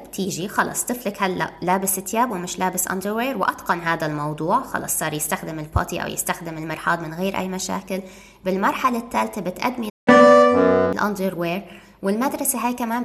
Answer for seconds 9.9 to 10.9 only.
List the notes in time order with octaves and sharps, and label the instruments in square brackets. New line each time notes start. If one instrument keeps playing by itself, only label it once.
[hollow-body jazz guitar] B3 [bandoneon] D5
[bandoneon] F#2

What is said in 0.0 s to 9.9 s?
بتيجي خلص طفلك هلأ لابس ثياب ومش لابس underwear وأتقن هذا الموضوع خلص صار يستخدم ال potty أو يستخدم المرحاض من غير أي مشاكل. بالمرحلة الثالثة بتقدمي